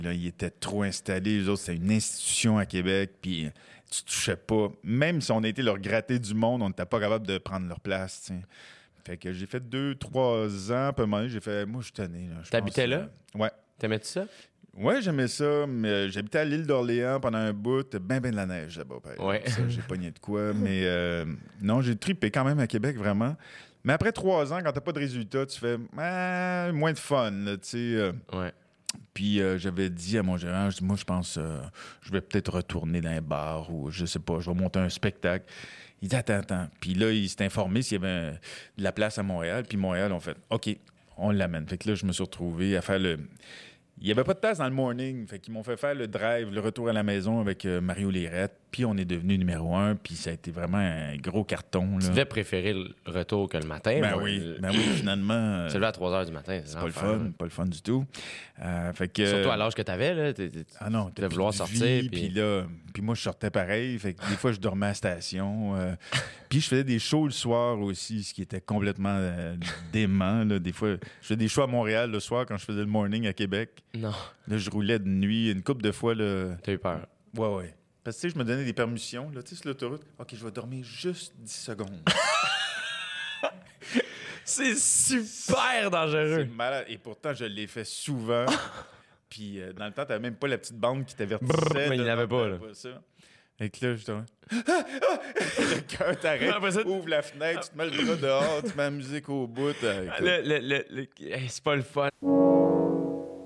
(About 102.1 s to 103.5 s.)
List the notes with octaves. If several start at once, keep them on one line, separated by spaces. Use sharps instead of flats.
F#2 C#3 E3 C#4